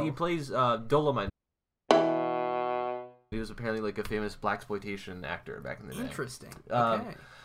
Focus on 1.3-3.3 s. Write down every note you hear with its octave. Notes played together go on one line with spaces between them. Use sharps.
B2 E3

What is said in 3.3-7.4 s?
He was apparently like a famous black exploitation actor back in the day. Interesting. Um, Okay.